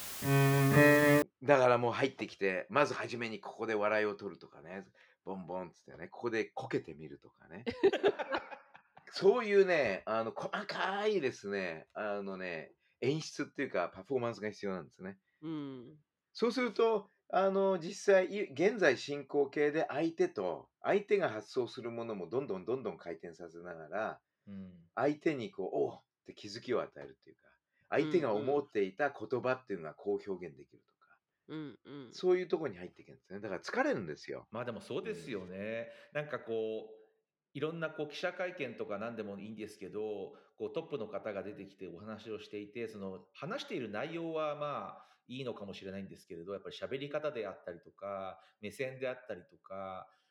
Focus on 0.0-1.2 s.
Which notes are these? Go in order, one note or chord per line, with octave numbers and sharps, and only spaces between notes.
C#3
D3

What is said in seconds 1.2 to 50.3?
だからもう入ってきて、まず初めにここで笑いを取るとかね、ボンボンっつってね、ここでこけてみるとかね。そういうね、あの、細かいですね、あのね、演出っていうかパフォーマンスが必要なんですね。うん。そうすると、あの、実際、い現在進行形で相手と、相手が発想するものもどんどんどんどん回転させながら、うん相手にこう、おうって気づきを与えるっていうか、相手が思っていた言葉っていうのがこう表現できるとか、うんうん。そういうところに入っていくんですね。だから疲れるんですよ。まあでもそうですよね。なんかこう、いろんなこう記者会見とか何でもいいんですけど、こうトップの方が出てきてお話をしていて、その話している内容はまあいいのかもしれないんですけれど、やっぱり喋り方であったりとか、目線であったりとか、